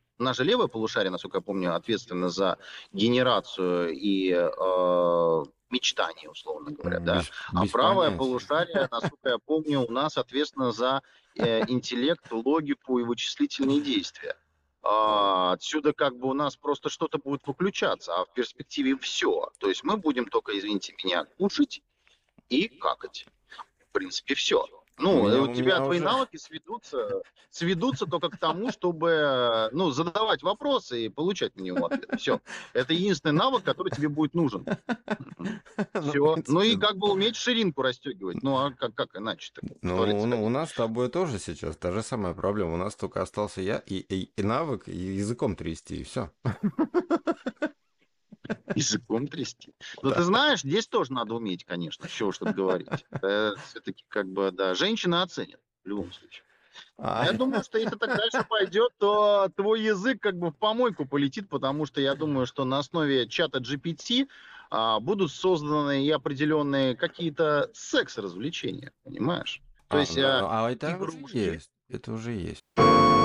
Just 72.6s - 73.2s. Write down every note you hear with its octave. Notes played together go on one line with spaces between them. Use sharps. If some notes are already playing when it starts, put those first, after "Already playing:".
G#1 G2 D3 F3 A#3 C#6